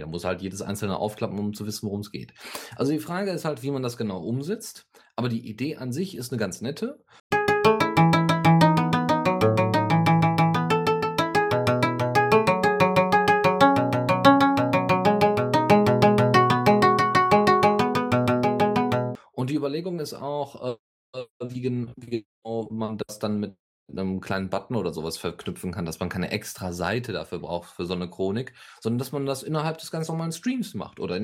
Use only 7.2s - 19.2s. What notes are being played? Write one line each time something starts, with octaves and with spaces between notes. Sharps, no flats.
G#4
G#4
A3
E4
E3
E4
E4
E3
D#4
B3
B3
D#4
F#3
A2
F#3
D#4
E3
E3
E3
E3
B3
A4
A4
A4
E4
G#4
B2
B2
E4
B2
G#4
A3
F#3
G#4
F#3
F#3
G#4
G#4
F#3
C#4
B2
B2
F#3
C#4
C#4
B2
F#3
F#3
G#3
G#3
B2
D#4
G#3
B2
G#3
B2
F#4
B3
G#3
F#4
F#4
F#4
G#3
F#4
G#3
B3
B3
B2
B2
G#3
G#3
B3
B2